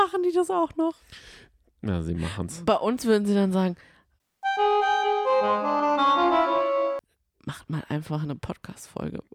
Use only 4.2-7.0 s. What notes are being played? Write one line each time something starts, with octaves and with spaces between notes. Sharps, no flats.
G5
G#4
G5
G#4
C5
G#3
D4
D4
C#4
F4
E4
C#5